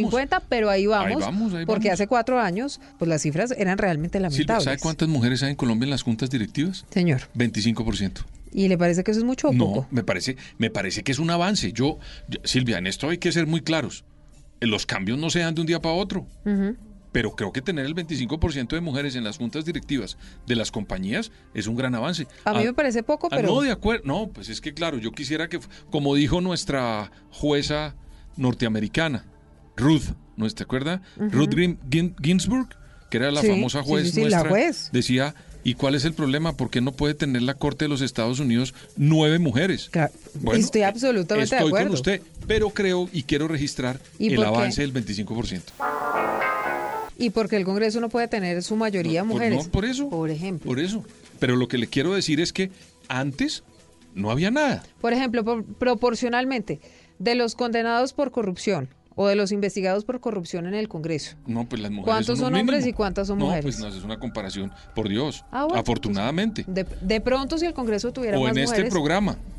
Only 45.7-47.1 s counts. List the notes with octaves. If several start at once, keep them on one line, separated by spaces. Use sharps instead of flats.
D3 B3 C#4
D3 A#3
F2 A2 C#3 E3 D#4
G#4 C5 C#5 E5 F#5 A#5
C#2 B4 F#5 G#5
A4